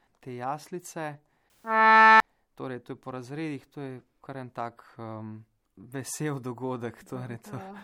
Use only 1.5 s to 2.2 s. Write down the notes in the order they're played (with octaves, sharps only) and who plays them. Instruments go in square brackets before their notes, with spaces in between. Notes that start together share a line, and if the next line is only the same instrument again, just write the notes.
[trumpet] A3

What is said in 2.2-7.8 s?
torej to je po razredih, to je kar en tak um, vesel dogodek, torej to